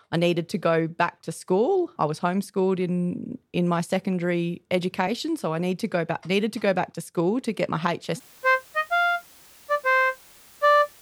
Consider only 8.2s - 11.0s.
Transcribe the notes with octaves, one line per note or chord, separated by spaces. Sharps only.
C5
D#5
F5
D5
C5
D5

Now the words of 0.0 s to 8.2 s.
I needed to go back to school. I was homeschooled in in my secondary education, so I need to go back needed to go back to school to get my HSC.